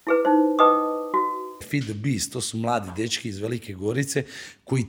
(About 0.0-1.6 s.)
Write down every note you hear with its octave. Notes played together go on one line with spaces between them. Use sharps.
E4 G#4 B4
D#4 C5
B4 D#5 G5 A5 D6 D#6
F#4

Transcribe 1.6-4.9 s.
Feed the Beast, to su mladi dečki iz Velike Gorice koji